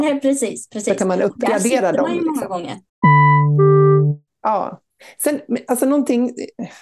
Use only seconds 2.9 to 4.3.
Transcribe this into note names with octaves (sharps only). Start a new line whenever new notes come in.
D3 B5
G4